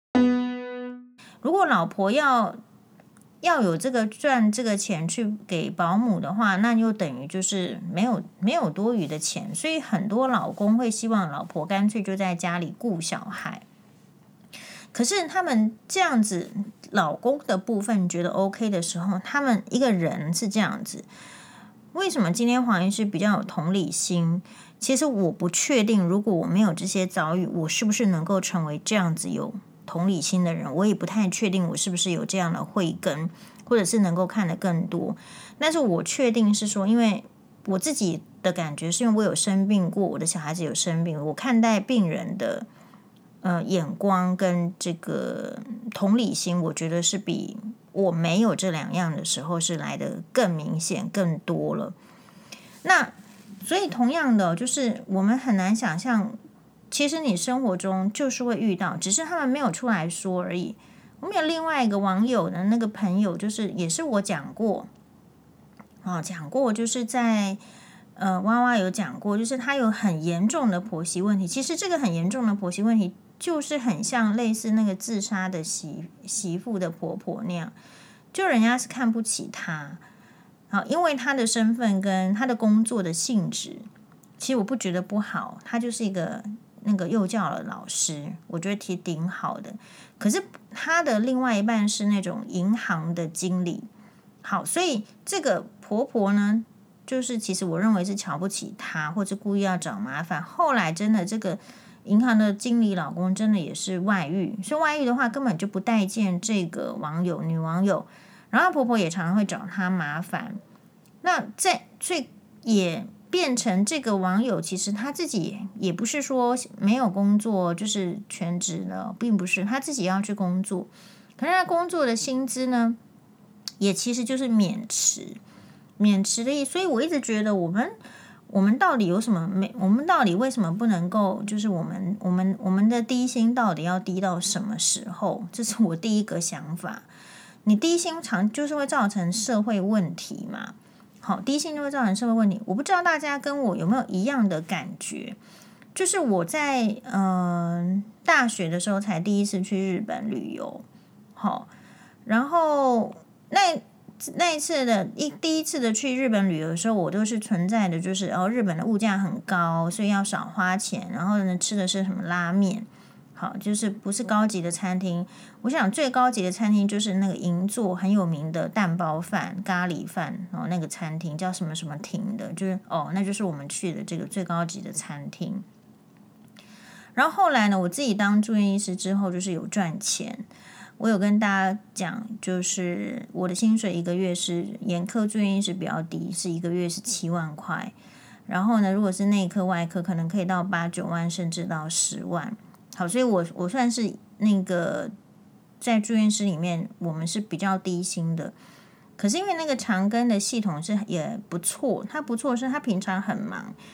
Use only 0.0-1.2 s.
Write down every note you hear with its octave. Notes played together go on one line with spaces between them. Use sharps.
B3